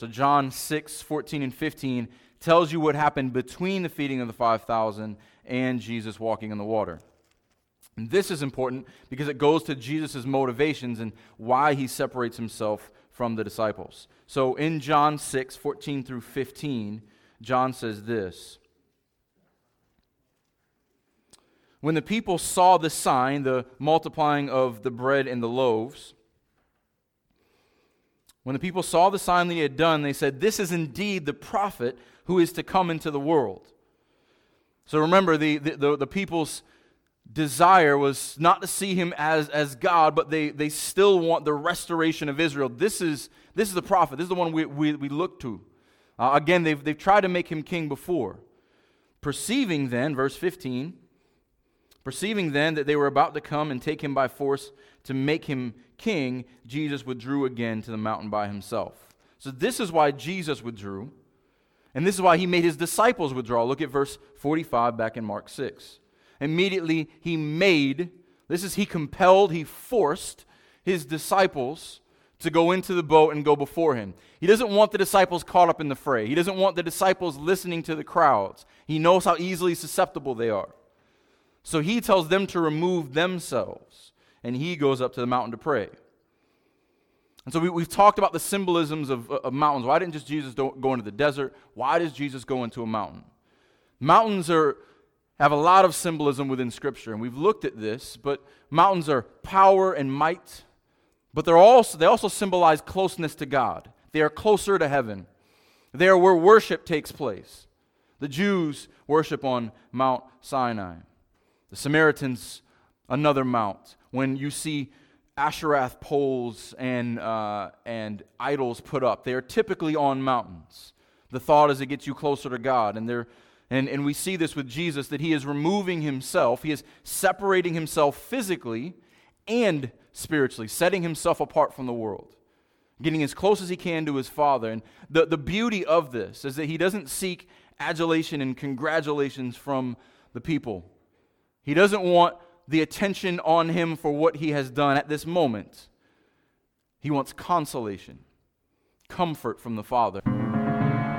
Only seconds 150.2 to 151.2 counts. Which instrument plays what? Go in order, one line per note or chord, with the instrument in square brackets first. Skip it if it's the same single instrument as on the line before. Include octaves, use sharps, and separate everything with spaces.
[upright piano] G#2 [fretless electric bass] B2 G#3 B3 D4
[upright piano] A2
C#3
C#3
[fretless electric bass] B2 G#3 C#4 [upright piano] D3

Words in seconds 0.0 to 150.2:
So, John 6, 14, and 15 tells you what happened between the feeding of the 5,000 and Jesus walking on the water. And this is important because it goes to Jesus' motivations and why he separates himself from the disciples. So, in John 6, 14 through 15, John says this. When the people saw the sign, the multiplying of the bread and the loaves, when the people saw the sign that he had done, they said, This is indeed the prophet who is to come into the world. So remember, the, the, the, the people's desire was not to see him as, as God, but they, they still want the restoration of Israel. This is, this is the prophet. This is the one we, we, we look to. Uh, again, they've, they've tried to make him king before. Perceiving then, verse 15, Perceiving then that they were about to come and take him by force to make him king, Jesus withdrew again to the mountain by himself. So, this is why Jesus withdrew, and this is why he made his disciples withdraw. Look at verse 45 back in Mark 6. Immediately he made, this is he compelled, he forced his disciples to go into the boat and go before him. He doesn't want the disciples caught up in the fray. He doesn't want the disciples listening to the crowds. He knows how easily susceptible they are. So he tells them to remove themselves, and he goes up to the mountain to pray. And so we, have talked about the symbolisms of, of mountains. Why didn't just Jesus go into the desert? Why does Jesus go into a mountain? Mountains are, have a lot of symbolism within Scripture, and we've looked at this, but mountains are power and might, but they're also, they also symbolize closeness to God. They are closer to heaven. They are where worship takes place. The Jews worship on Mount Sinai. The Samaritans, another mount. When you see Asherah poles and, uh, and idols put up, they are typically on mountains. The thought is it gets you closer to God. And, they're, and, and we see this with Jesus that he is removing himself, he is separating himself physically and spiritually, setting himself apart from the world getting as close as he can to his father. And the, the beauty of this is that he doesn't seek adulation and congratulations from the people. He doesn't want the attention on him for what he has done at this moment. He wants consolation, comfort from the Father.